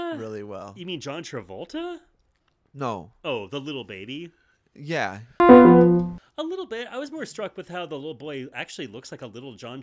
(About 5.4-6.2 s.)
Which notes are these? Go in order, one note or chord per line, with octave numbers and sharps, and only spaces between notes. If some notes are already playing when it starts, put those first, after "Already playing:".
Already playing: F4
B3
F3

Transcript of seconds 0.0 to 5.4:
really well. You mean John Travolta? No, Oh, the little baby. yeah,